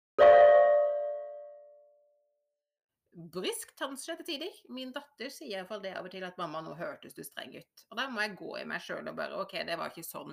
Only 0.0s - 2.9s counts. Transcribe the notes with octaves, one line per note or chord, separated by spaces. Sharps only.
A4 C5 D5 E5 F5 C#6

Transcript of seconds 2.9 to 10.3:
bryskt, kanskje til tider. Min datter sier iallfall det av og til at 'mamma, nå hørtes du streng ut'. Og da må jeg gå i meg sjøl og bare 'OK, det var ikke sånn